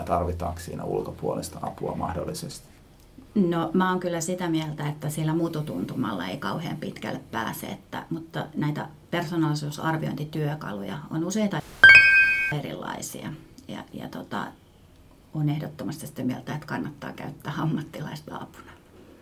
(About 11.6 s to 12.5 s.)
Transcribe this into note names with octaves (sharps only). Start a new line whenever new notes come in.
G6
C#7
D#7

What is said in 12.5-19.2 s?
erilaisia. Ja, ja tota, on ehdottomasti sitä mieltä, että kannattaa käyttää ammattilaista apuna.